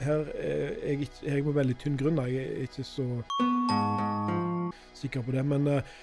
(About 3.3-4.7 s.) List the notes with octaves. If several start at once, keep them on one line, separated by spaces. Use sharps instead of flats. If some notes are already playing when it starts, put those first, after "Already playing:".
Already playing: C#6
B3
G#2 A5
G#2
F3